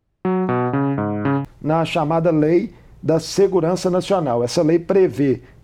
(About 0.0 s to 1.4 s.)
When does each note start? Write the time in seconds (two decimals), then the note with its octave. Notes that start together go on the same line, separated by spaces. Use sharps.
0.25 F#3
0.49 B2
0.73 C#3
0.98 G#2
1.25 C#3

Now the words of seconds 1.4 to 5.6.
na chamada Lei da Segurança Nacional. Essa lei prevê,